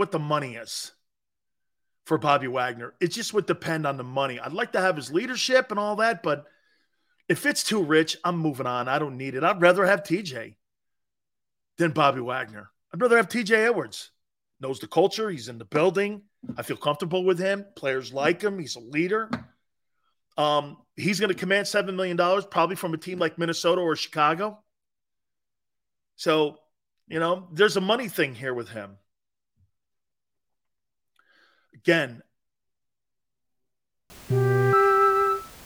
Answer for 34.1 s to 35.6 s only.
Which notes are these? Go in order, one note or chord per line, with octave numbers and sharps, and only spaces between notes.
B2 G4
E6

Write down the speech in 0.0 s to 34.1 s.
what the money is for Bobby Wagner. It just would depend on the money. I'd like to have his leadership and all that, but if it's too rich, I'm moving on. I don't need it. I'd rather have TJ than Bobby Wagner. I'd rather have TJ Edwards. Knows the culture. He's in the building. I feel comfortable with him. Players like him. He's a leader. Um, he's going to command $7 million, probably from a team like Minnesota or Chicago. So, you know, there's a money thing here with him. Again,